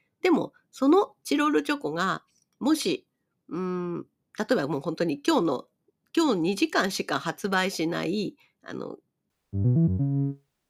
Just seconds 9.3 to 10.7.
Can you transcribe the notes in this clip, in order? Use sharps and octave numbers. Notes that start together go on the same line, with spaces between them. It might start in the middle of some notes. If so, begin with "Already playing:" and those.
G2
B2
E3
F#2
C#3